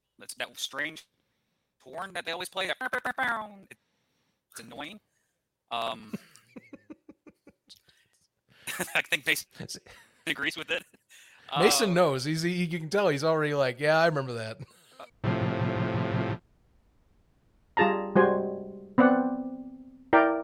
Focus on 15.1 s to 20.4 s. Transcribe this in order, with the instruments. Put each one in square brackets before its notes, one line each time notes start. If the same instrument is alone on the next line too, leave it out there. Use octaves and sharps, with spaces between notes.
[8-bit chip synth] A2 C3 F3
[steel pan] G3 F4 G#4 A5 A#5
G3 G#3 F#4 C5 G#5
B3 C4 D5 F#5
E4 A#4 D5 G5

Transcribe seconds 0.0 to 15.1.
that's that strange horn that they always play. It's annoying. Um, I think Mason agrees with it. Mason uh, knows. He's he, you can tell he's already like, yeah, I remember that.